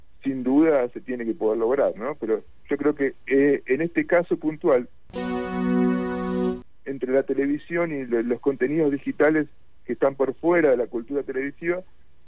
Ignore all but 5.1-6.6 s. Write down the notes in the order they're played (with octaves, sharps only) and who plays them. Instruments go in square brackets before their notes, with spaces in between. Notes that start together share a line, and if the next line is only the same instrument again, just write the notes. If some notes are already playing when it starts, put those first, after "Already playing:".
[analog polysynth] F#3 B3 F#4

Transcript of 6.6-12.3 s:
entre la televisión y los contenidos digitales que están por fuera de la cultura televisiva,